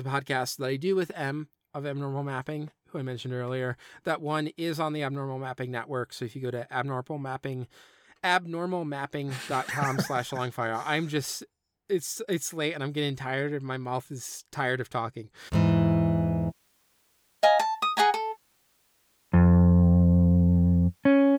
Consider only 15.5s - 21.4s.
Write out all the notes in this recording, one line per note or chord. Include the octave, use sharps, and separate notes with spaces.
E2 G#2 E3
D#5 F5 G#5 A#5
A5
D#6
G#4 F#5 G#5 A#5
A4
F2
C#4